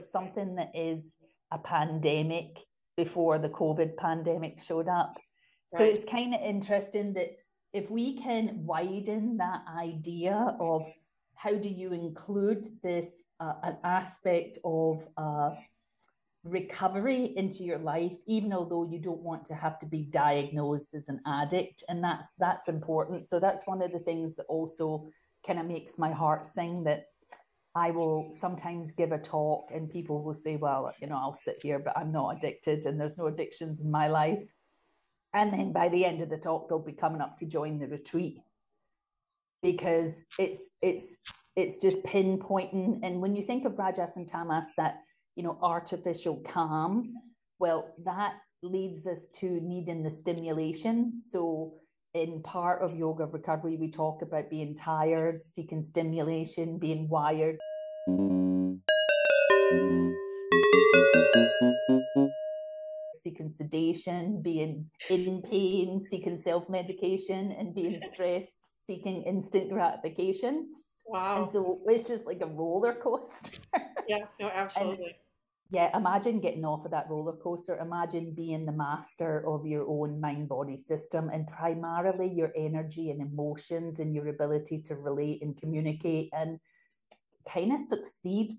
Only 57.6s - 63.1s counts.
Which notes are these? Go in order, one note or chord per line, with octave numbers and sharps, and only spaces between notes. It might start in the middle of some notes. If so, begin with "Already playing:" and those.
Already playing: D#5
F#2
G2
F#2
D#5
D5
D5
C#5
G4
F2
F#2
F2
F2 G#4
G#4
F#2 A4
F2 C#5
E2 D5
A#2 D#5
B2
C3
C#3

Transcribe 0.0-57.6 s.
something that is a pandemic before the COVID pandemic showed up. Right. So it's kind of interesting that if we can widen that idea of how do you include this uh, an aspect of uh, recovery into your life, even although you don't want to have to be diagnosed as an addict, and that's that's important. So that's one of the things that also kind of makes my heart sing that I will sometimes give a talk and people will say, well, you know, I'll sit here, but I'm not addicted and there's no addictions in my life. And then by the end of the talk, they'll be coming up to join the retreat because it's, it's, it's just pinpointing. And when you think of Rajas and Tamas, that, you know, artificial calm, well, that leads us to needing the stimulation. So in part of yoga recovery, we talk about being tired, seeking stimulation, being wired,